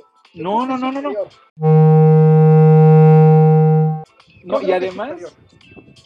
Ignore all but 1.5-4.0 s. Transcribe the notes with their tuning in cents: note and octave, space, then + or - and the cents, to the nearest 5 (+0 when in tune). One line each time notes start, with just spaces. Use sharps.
D#3 +10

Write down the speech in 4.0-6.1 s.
No, y además.